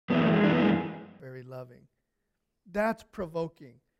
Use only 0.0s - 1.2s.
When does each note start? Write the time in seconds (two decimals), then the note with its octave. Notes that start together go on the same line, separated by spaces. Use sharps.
0.10 F#2 E3 B3
0.22 A3
0.32 G#3
0.44 F#2 E3 D4
0.52 B3
0.61 G#3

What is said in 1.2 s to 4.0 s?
very loving. That's provoking.